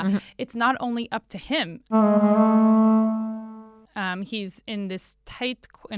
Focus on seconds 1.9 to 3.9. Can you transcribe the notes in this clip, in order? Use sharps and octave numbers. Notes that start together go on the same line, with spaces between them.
A3
G#3
G#3
A3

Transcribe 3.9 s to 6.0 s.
Um, he's in this tight